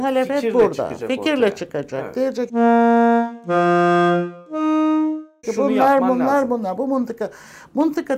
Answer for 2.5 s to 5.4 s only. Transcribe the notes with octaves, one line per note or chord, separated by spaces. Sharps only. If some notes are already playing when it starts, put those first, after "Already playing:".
A#3
F3
D#4